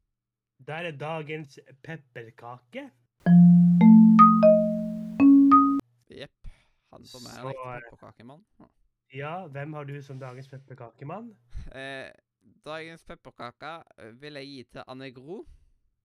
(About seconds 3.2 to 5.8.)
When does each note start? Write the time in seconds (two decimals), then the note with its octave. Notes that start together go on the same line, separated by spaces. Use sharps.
3.26 F3
3.81 A3
4.19 D#6
4.43 D#5
5.20 C#4
5.52 D#6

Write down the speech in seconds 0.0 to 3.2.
Der er dagens pepperkake.